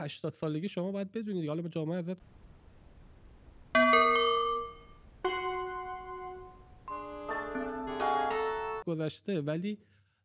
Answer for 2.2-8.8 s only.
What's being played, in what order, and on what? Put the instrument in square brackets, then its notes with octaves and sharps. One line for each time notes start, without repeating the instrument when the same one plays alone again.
[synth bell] B3
A#4
D6
[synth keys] F#4 F#5 C6
[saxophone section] D4 G#4 [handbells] C6
[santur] A3 A5 [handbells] D#6
[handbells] C4
[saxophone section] D3 G4 G#4
[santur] F#4 [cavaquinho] D#5 F5 G#5
[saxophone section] A4 [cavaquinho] A#5